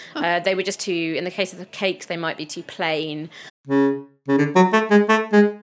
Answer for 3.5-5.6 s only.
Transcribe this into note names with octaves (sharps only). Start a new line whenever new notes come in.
C#3
C#3
D3
F#3
A3
G#3
A3
G#3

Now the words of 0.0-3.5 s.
Uh, they were just too. In the case of the cakes, they might be too plain,